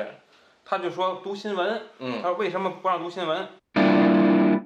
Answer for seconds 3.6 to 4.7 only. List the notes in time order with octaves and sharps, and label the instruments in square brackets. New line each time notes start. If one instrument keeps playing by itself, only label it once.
[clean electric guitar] G3 A#3 D4 E4 F4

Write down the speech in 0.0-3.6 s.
人，他就说读新闻，嗯。他说为什么不让读新闻？